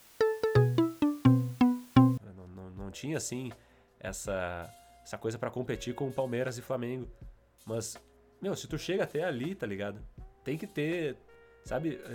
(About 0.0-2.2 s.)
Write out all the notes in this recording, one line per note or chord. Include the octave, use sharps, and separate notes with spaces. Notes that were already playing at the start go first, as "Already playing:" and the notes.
A4
A4
B2 G#4
E4
D4
B2 C4
B3
B2 C4